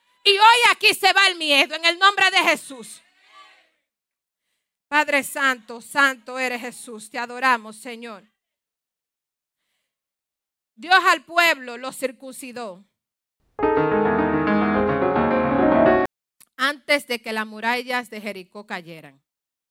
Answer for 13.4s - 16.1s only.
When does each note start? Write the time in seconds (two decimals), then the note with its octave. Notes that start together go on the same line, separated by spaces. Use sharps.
13.59 G#4
13.63 D#4 A4
13.77 D#3
13.91 G#3 A4
14.05 E2
14.18 D#4
14.33 D#3
14.47 G#3
14.61 E2
14.74 C4 G#4
14.89 C#3
15.02 F#3
15.16 D#2
15.31 C4
15.44 C#3
15.51 C#4
15.58 F#3 D#4
15.72 D#2 E4
15.86 C#4 F#4